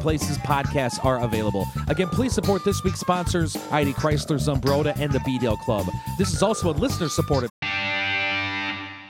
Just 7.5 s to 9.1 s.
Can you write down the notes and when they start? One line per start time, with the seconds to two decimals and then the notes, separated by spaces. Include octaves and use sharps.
7.63 D4 G4